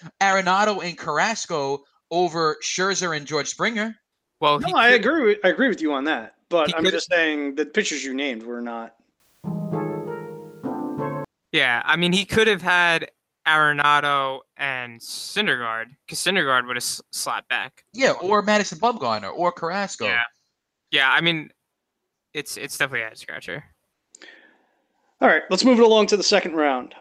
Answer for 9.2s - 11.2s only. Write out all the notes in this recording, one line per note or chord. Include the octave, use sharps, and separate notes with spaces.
E3 G3 G#3
D#3 F4 G#4 A4 C#5
A#4
A3 B3 C4 D4 F4
D3 A3 A4 C5 C#5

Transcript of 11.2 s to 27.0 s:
Yeah, I mean, he could have had Arenado and Syndergaard because Syndergaard would have slapped back. Yeah, or Madison Bumgarner or Carrasco. Yeah, yeah. I mean, it's it's definitely a head scratcher. All right, let's move it along to the second round.